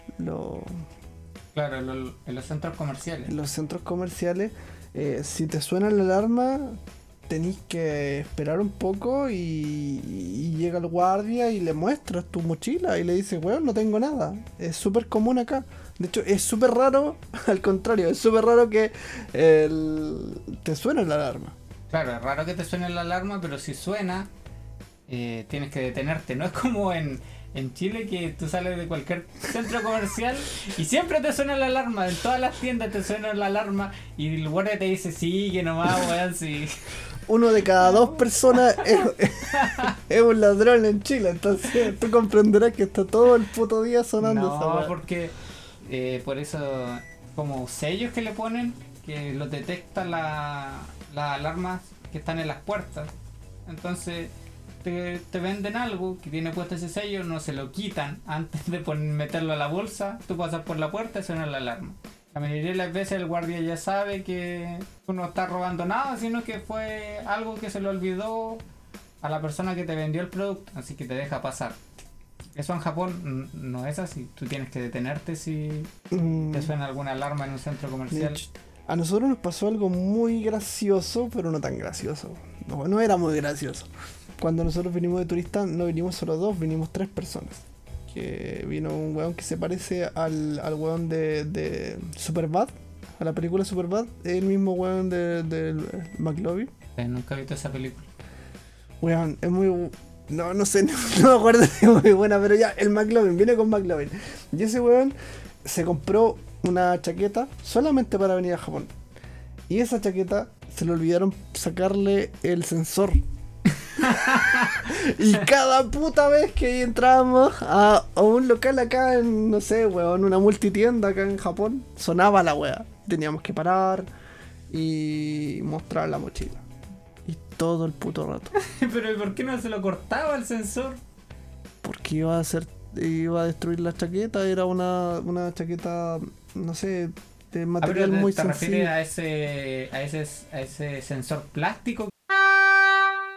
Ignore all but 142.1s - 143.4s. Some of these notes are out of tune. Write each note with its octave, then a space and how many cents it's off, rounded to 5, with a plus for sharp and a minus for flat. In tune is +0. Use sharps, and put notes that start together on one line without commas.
G4 -15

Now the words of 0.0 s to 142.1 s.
los, Claro, en los, en los centros comerciales. en los centros comerciales, eh, si te suena la alarma, tenéis que esperar un poco y, y llega el guardia y le muestras tu mochila y le dices, weón, no tengo nada. Es súper común acá. De hecho, es súper raro, al contrario, es súper raro que el- te suene la alarma. Claro, es raro que te suene la alarma, pero si suena, eh, tienes que detenerte. No es como en, en Chile que tú sales de cualquier centro comercial y siempre te suena la alarma. En todas las tiendas te suena la alarma y el guardia te dice, sigue nomás, weón, sí. Uno de cada dos personas es, es un ladrón en Chile, entonces tú comprenderás que está todo el puto día sonando esa No, porque eh, por eso, como sellos que le ponen, que los detecta la- las alarmas que están en las puertas. Entonces, te, te venden algo que tiene puesto ese sello, no se lo quitan antes de pon- meterlo a la bolsa. Tú pasas por la puerta y suena la alarma. La mayoría de las veces el guardia ya sabe que no estás robando nada, sino que fue algo que se le olvidó a la persona que te vendió el producto, así que te deja pasar. Eso en Japón no es así. Tú tienes que detenerte si Mm, te suena alguna alarma en un centro comercial. hecho, a nosotros nos pasó algo muy gracioso, pero no tan gracioso. No, no era muy gracioso. Cuando nosotros vinimos de turista, no vinimos solo dos, vinimos tres personas. Que vino un weón que se parece al, al weón de, de Superbad, a la película Superbad, el mismo weón de, de McLovin. Eh, nunca he visto esa película. Weón, es muy. No, no sé, no, me acuerdo si muy buena, pero ya, el McLovin, viene con McLovin. Y ese weón se compró una chaqueta solamente para venir a Japón. Y esa chaqueta se le olvidaron sacarle el sensor. y cada puta vez que entrábamos a, a un local acá en, no sé, weón, una multitienda acá en Japón, sonaba la wea. Teníamos que parar y mostrar la mochila. Todo el puto rato. Pero ¿y por qué no se lo cortaba el sensor? porque iba a hacer iba a destruir la chaqueta era una, una chaqueta no sé de Ah, material te, muy te refieres a ese, a ese a ese sensor plástico